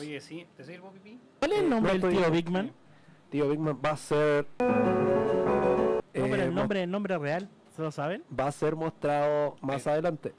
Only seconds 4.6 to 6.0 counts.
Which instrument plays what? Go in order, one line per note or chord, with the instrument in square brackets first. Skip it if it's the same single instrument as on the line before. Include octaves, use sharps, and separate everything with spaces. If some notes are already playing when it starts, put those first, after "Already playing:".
Already playing: [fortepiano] B3 [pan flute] B4
[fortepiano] A2
[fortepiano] F#3 [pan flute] C#5
[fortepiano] C#3
[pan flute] C#5
[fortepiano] A3
[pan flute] C#5
[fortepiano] F#3
[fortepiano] C#2 [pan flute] B4
[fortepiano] F#3 [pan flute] B4
[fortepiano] A3 [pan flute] C#5